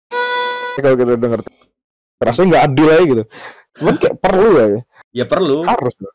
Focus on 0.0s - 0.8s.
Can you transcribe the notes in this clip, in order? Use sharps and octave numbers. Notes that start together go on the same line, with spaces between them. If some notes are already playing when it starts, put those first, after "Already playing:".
B4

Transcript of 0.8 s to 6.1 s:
ya kalau kita denger rasanya nggak adil aja gitu cuman kayak perlu ya ya perlu harus.